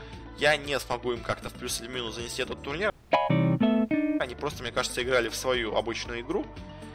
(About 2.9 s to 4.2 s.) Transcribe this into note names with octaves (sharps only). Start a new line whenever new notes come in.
C#5 D#5 F5 G#5 B5
C3 E3 G3 D#4 C#5 D5
A3 B3 A4 E5
D4 D#4